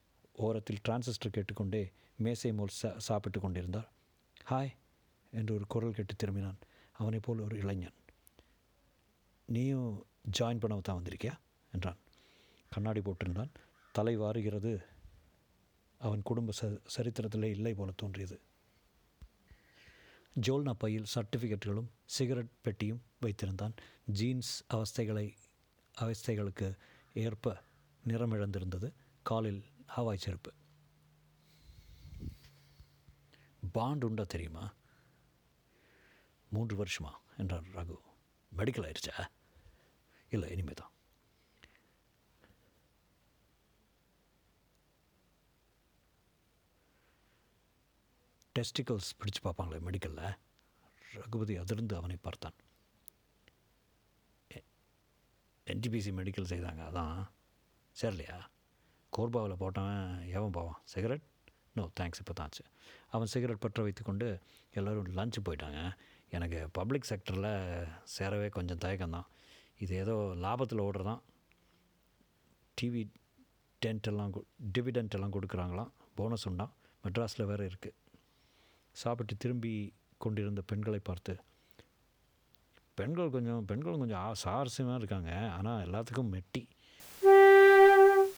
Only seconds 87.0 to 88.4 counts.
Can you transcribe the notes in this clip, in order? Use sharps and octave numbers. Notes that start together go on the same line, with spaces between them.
G4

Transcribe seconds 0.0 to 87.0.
ஓரத்தில் டிரான்சிஸ்டர் கேட்டுக்கொண்டே மேசை மோல் சா சாப்பிட்டு கொண்டிருந்தார். ஹாய் என்று ஒரு குரல் கேட்டு திரும்பினான். அவனைப் போல் ஒரு இளைஞன். நீயும் ஜாயின் பண்ண தான் வந்திருக்கியா? என்றான். கண்ணாடி போட்டிருந்தான். தலை வாருகிறது. அவன் குடும்ப ச சரித்திரத்திலே இல்லை போல தோன்றியது. ஜோல்னா பையில் சர்டிஃபிகேட்டுகளும் சிகரெட் பெட்டியும் வைத்திருந்தான். ஜீன்ஸ் அவஸ்தைகளை அவஸ்தைகளுக்கு ஏற்ப நிறமிழந்திருந்தது. காலில் ஹவாய் செருப்பு. பாண்ட் உண்டா தெரியுமா? மூன்று வருஷமா என்றார் ரகு. மெடிக்கல் ஆயிடுச்சா? இல்லை இனிமே தான் டெஸ்டிகல்ஸ் பிடிச்சு பார்ப்பாங்களே மெடிக்கலில்? ரகுபதி அதிர்ந்து அவனை பார்த்தான். என்டிபிசி மெடிக்கல் செய்தாங்க அதான். சரிலையா? கோர்பாவில் போட்டவன் எவன் போவான்? சிகரெட்? நோ தேங்க்ஸ் இப்போ தான் அவன் சிகரெட் பற்ற வைத்துக்கொண்டு எல்லோரும் லஞ்சு போயிட்டாங்க. எனக்கு பப்ளிக் செக்டரில் சேரவே கொஞ்சம் தயக்கம்தான். இது ஏதோ லாபத்தில் ஓடுறதான். டிவி டென்ட் எல்லாம் டிவிடெண்ட் எல்லாம் கொடுக்குறாங்களாம். போனஸ் உண்டான் மெட்ராஸில் வேறு இருக்குது சாப்பிட்டு திரும்பி கொண்டிருந்த பெண்களை பார்த்து பெண்கள் கொஞ்சம் பெண்கள் கொஞ்சம் ஆ- சாரசியமாக இருக்காங்க. ஆனால் எல்லாத்துக்கும் மெட்டி.